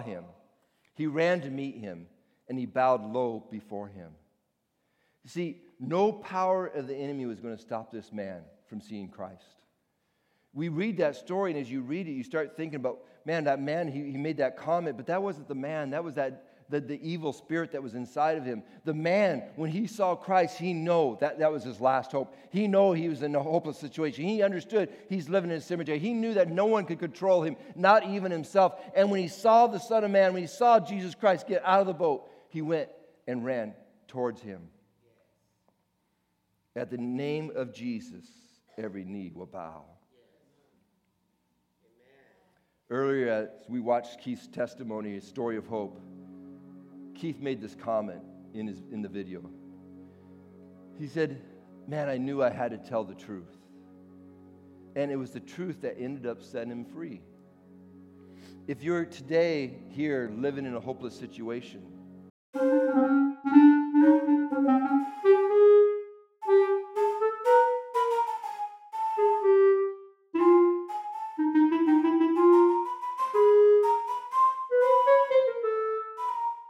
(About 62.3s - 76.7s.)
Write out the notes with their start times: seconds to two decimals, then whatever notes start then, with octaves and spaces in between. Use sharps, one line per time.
62.55 C#4 C5
62.71 D4
62.87 C#4
62.95 C4
63.03 C#4
63.45 C#4
63.53 D4
63.94 D4
64.02 D#4 C#5
64.27 D4
64.51 C#4 C5
64.64 C#5
64.67 C4
64.76 G5
64.84 C#4
64.88 G#5
65.00 G#5
65.25 G4
65.50 G#4
66.42 A5
66.48 G4 G#5
66.96 G#4 A5
67.21 A4
67.45 B4 A#5
67.95 A#4 B5
68.11 A#5
68.27 A5
68.44 G#5
68.93 A5
69.18 G#4
69.42 G4
70.34 E4
70.40 F4 G#5
70.89 G#5
71.14 A5
71.38 D#4
71.54 D#4
71.71 E4
71.87 D#4 G5
72.04 E4
72.20 E4
72.36 F4 G#5
72.53 A#5
72.69 A#5
72.85 B5
73.02 B5
73.18 C6
73.34 G#4 B5
73.83 A#5
74.08 B5
74.32 C6
74.71 B4
74.82 C5 B5
75.07 C#5
75.30 C5
75.47 A#4
75.63 A4
76.18 B5
76.29 A#5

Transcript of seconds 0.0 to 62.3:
him. He ran to meet him and he bowed low before him. You see, no power of the enemy was going to stop this man from seeing Christ we read that story, and as you read it, you start thinking about, man, that man, he, he made that comment, but that wasn't the man. That was that the, the evil spirit that was inside of him. The man, when he saw Christ, he knew that that was his last hope. He knew he was in a hopeless situation. He understood he's living in a cemetery. He knew that no one could control him, not even himself. And when he saw the Son of Man, when he saw Jesus Christ get out of the boat, he went and ran towards him. At the name of Jesus, every knee will bow. Earlier, as we watched Keith's testimony, a story of hope, Keith made this comment in, his, in the video. He said, Man, I knew I had to tell the truth. And it was the truth that ended up setting him free. If you're today here living in a hopeless situation,